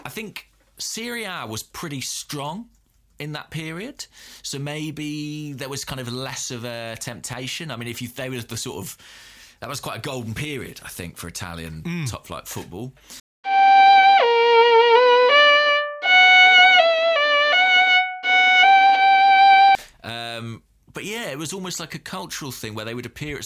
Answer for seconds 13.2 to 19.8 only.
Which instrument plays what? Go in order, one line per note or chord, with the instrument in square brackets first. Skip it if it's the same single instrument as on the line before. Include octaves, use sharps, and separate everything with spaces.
[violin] G5
A#4
B4
D5
F#5
E5
D5
F#5
F#5
G5
G5